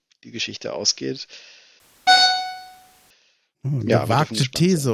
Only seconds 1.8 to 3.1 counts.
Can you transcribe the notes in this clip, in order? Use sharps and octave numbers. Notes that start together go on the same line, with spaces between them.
F#5